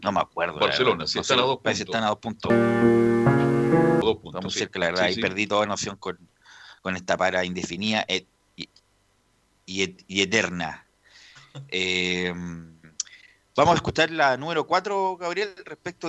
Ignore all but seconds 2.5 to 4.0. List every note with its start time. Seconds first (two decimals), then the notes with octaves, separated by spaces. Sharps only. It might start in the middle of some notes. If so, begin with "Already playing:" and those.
Already playing: A#2 G3 D5
2.82 A#2
3.26 C#3
3.72 E3